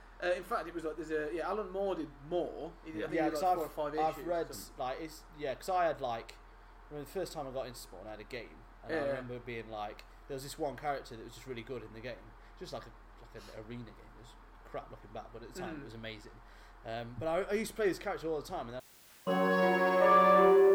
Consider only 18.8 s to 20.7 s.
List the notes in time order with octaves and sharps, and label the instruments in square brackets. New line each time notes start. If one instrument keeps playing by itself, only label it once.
[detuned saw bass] F#3 [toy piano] C#4 A#4 C6 [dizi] C#5
[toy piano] F4
[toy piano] F4 G#4 [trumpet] D5
[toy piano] F4 G4